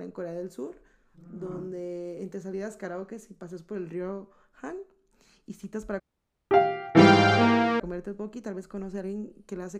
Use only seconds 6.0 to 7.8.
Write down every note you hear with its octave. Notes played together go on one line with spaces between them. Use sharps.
G4 F5
G#2 E3 G3 F5 G5
A#3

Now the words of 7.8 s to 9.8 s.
comer tteokbokki, tal vez conoce a alguien que le hace